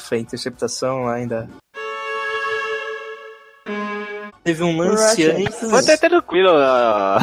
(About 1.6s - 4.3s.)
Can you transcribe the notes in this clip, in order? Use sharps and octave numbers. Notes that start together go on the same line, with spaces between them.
A4 C#5
G#3